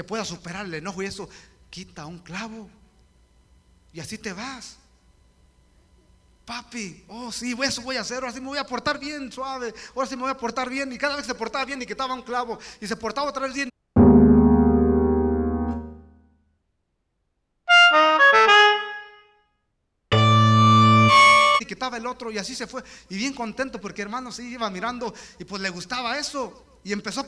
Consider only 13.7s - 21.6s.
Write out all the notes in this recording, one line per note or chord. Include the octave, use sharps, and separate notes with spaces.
D#2 G#3 B3
F5
D#4
C#5
A3
G#4
A2 D5
C#6